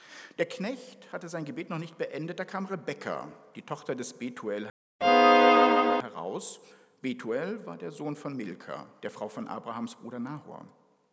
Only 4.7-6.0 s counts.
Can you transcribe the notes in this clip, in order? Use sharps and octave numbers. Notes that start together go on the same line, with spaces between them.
B3 D#4 G#4 C5 F5